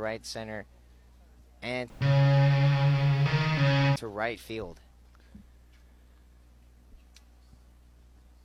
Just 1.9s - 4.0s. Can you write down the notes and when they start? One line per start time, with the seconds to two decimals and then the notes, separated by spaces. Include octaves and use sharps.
2.01 C#3
3.26 D#3
3.57 C#3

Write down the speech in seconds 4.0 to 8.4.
to right field.